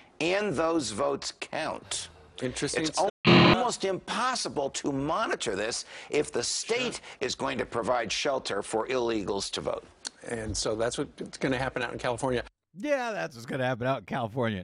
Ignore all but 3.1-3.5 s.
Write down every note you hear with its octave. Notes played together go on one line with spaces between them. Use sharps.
C3 F3 G#3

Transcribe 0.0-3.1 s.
and those votes count. Interesting It's stuff.